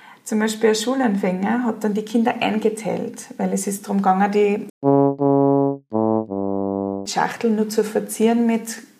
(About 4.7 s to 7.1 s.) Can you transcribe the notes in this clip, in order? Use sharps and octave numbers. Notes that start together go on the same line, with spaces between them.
C#3
C#3
A2
G2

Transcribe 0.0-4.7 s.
zum Beispiel ein Schulanfänger hat dann die Kinder eingeteilt, weil es ist darum gegangen, die